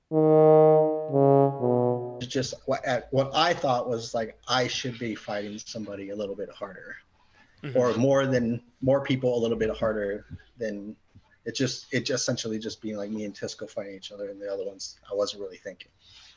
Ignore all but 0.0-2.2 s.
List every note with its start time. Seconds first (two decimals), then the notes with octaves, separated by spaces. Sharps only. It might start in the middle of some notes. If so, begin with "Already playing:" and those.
0.13 D#3
1.11 C#3
1.61 B2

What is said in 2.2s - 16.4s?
It's just what at, what I thought was like I should be fighting somebody a little bit harder, or more than more people a little bit harder than. It just it just essentially just being like me and Tisco fighting each other, and the other ones I wasn't really thinking.